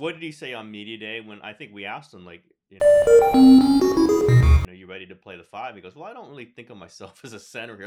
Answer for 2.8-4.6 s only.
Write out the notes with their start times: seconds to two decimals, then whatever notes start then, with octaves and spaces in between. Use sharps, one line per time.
2.81 D5
3.07 A#4
3.22 G5
3.34 C4
3.61 C#4
3.81 F#4
3.97 E4
4.09 G#4
4.29 B2
4.43 D2